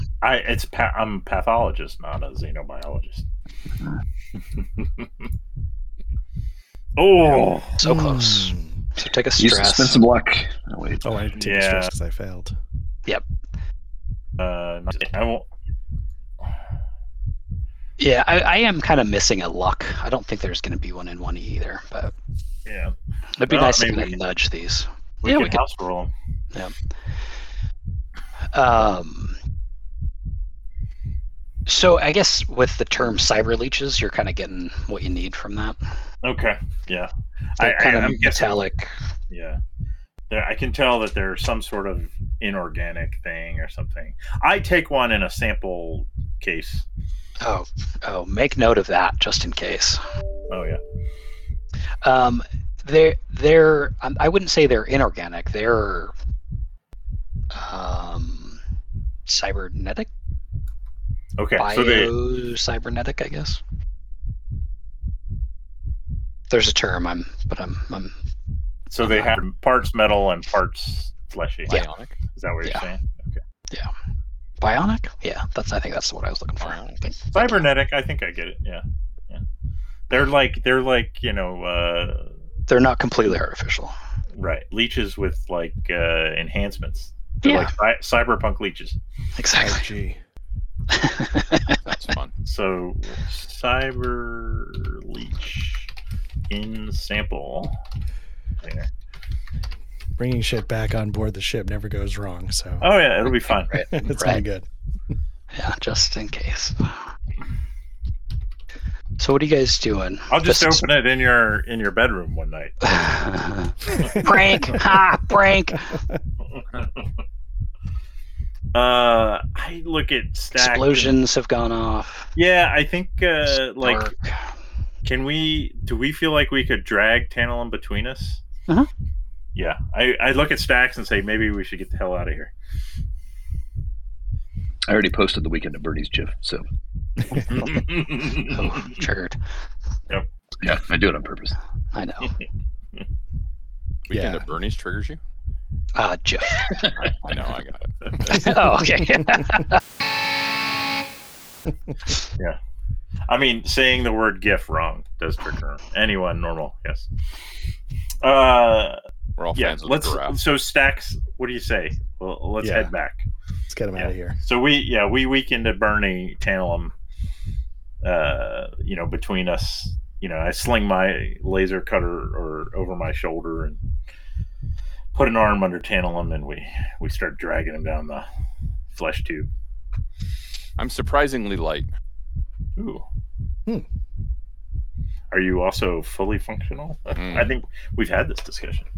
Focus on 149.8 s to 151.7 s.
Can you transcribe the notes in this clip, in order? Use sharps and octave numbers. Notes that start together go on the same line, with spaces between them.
C#4 A4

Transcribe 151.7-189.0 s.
Yeah. I mean, saying the word GIF wrong does trigger anyone normal. Yes. Uh, We're all yeah. fans of Let's. the giraffe. So Stacks, what do you say? Well, let's Yeah. head back. Let's get him out of here. So we, yeah, we weekend at Bernie Tantalum. Uh, you know, between us, you know, I sling my laser cutter or over my shoulder and put an arm under Tantalum, and we we start dragging him down the flesh tube. I'm surprisingly light. Ooh. Hmm. Are you also fully functional? Mm. I think we've had this discussion.